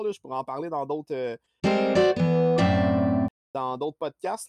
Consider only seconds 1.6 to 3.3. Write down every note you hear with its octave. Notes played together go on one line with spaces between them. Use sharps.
G3 G#3 C4 A#4 C5
F#4 C5 D5
E3 B3
F#2 A2 C4 D5 E5